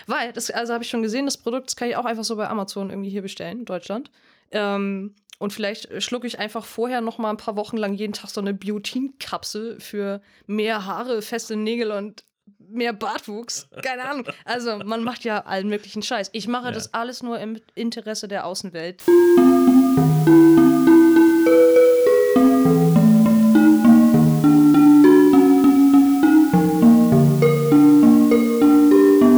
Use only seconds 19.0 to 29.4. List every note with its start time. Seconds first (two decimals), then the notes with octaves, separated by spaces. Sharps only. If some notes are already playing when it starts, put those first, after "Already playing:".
19.08 F4
19.37 C4
19.67 C4
19.97 D#3
20.27 E4
20.57 C4
20.87 E4
21.16 E4
21.46 B4
21.76 B4
22.07 G#4
22.36 C4
22.65 E3
22.96 A3
23.26 A3
23.55 D#4
23.85 A#3
24.14 D#3
24.44 D4
24.74 D4
25.04 F#4
25.33 C#4
25.64 C#4
25.94 C#4
26.23 D#4
26.53 F3
26.82 A#3
27.12 D3
27.42 A#4
27.72 D4
28.03 A#3
28.31 A#4
28.62 D4
28.91 G4
29.21 B3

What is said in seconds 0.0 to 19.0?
Weil, das, also habe ich schon gesehen, das Produkt das kann ich auch einfach so bei Amazon irgendwie hier bestellen, in Deutschland. Ähm, und vielleicht schlucke ich einfach vorher noch mal ein paar Wochen lang jeden Tag so eine Biotin-Kapsel für mehr Haare, feste Nägel und mehr Bartwuchs. Keine Ahnung. Also man macht ja allen möglichen Scheiß. Ich mache Ja. das alles nur im Interesse der Außenwelt.